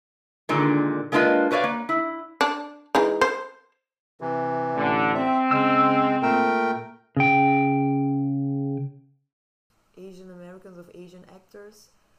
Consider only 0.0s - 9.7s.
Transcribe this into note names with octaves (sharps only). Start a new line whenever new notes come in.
A#2 D3 D#3 G#3
G#3 A#3 D4 F4 B4 D#5
F#4 B4 C#5 D5 F5
A#3
E4
D4
E3 G#3 D#4
C5
C3 E3
A1 D3
C4 E5
C#3 G#3 E6
A#2 A3 A#4 G5
C#3 G5